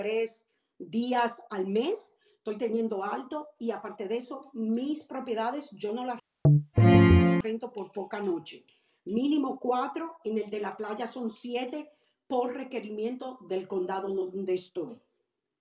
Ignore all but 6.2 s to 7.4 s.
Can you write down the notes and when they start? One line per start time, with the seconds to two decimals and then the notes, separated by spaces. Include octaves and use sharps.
6.45 D3
6.78 A2 F3 A3 C#4 F4
6.94 G#2
7.10 F2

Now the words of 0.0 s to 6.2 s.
tres días al mes, estoy teniendo alto y aparte de eso, mis propiedades yo no las